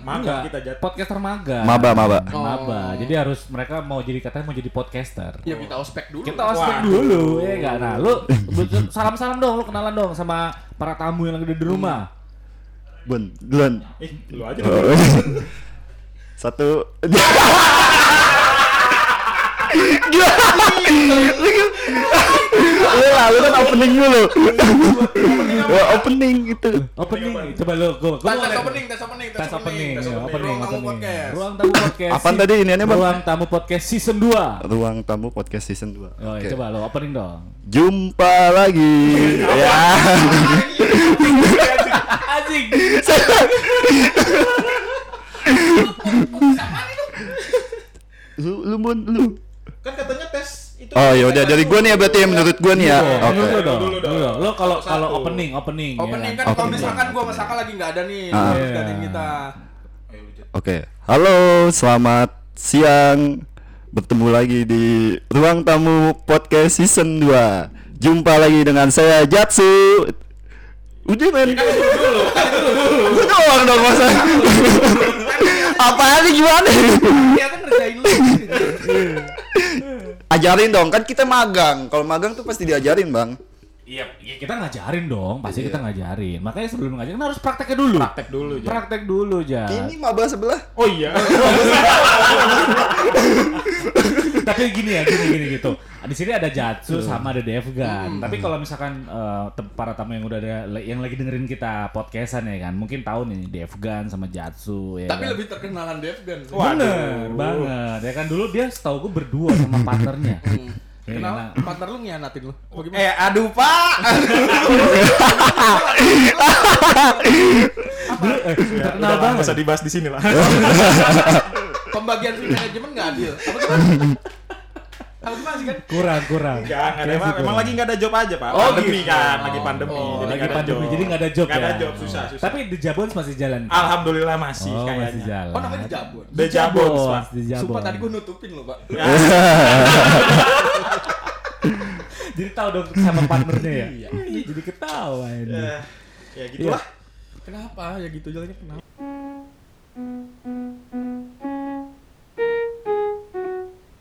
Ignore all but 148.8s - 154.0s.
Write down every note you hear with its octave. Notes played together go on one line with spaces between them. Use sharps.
C#4
B3
B3
B3
C#4
A#4
G#4
F#4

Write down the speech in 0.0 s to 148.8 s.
Magang kita Jat. Podcaster magang. Maba, maba. Oh. Maba. Jadi harus mereka mau jadi katanya mau jadi podcaster. Ya kita ospek dulu. Kita ospek Waduh. dulu ya gak? Nah lu salam-salam dong, lu kenalan dong sama para tamu yang lagi di rumah. Bun, duluan. Eh, lu aja. Oh. Satu. Lu lalu kan opening dulu. Opening gitu. Opening, coba lu, gua, liat- opening, tes opening, Tes opening, ya, opening. opening, Ruang tamu podcast. Apaan tadi iniannya, Bang? Ruang tamu podcast season 2. Ruang tamu podcast season 2. Oh, ya, coba lo opening dong. Jumpa lagi. ya. Anjing. lu lu mun lu. Kan katanya tes itu. Oh ya udah dari gua nih ya berarti ya menurut gua nih ya. Dulu Oke. dong. Lo kalau kalau opening, opening. ya Opening kan kan? kalau misalkan gua sama Saka lagi nggak ada nih, Ah. Iya. gantiin kita. Oke. Halo, selamat siang. Bertemu lagi di Ruang Tamu Podcast Season 2. Jumpa lagi dengan saya Jatsu. Udah men. Gue doang dong masa. Apaan nih gimana? Dia kan ngerjain lu. Ajarin dong, kan kita magang. Kalau magang tuh pasti diajarin, Bang. Iya, ya kita ngajarin dong, pasti Iya. kita ngajarin. Makanya sebelum ngajarin kan harus prakteknya dulu. Praktek dulu, Jan. Praktek dulu, ja. Ini maba sebelah. Oh iya. Tapi gini ya, gini gini gitu. Di sini ada Jatsu sama ada Devgan. Tapi kalau misalkan eh, tem- para tamu yang udah ada yang lagi dengerin kita podcastan ya kan, mungkin tahu nih Devgan sama Jatsu ya. Tapi kan? lebih terkenalan Devgan. Bener Waduh. banget. Ya kan dulu dia setahu gue berdua sama partnernya. Ya, Kenapa? karena- Partner lu ngianatin lu? Gimana? Eh, aduh, Pak. Dulu, eh, terkenal banget. Enggak usah dibahas di sini lah. Pembagian free manajemen nggak adil. Apa gimana? Apa gimana sih kan? Kurang, kurang. Enggak, enggak ada. Kayaknya Emang, sih emang kurang. lagi enggak ada job aja, Pak. Oh, pandemi gitu. kan, lagi pandemi. Oh, jadi lagi nggak ada pandemi, job. jadi nggak ada job Nggak ya. ada job, susah, susah. Tapi The Jabons masih jalan. Alhamdulillah masih oh, kayaknya. masih jalan. Oh namanya Jabon. The Jabons, Pak. Sumpah tadi gua nutupin lu, Pak. Jadi tahu dong sama partnernya ya. Iya. Iya, jadi ketawa ini. Ya, ya gitulah. Kenapa? Ya gitu jalannya kenapa?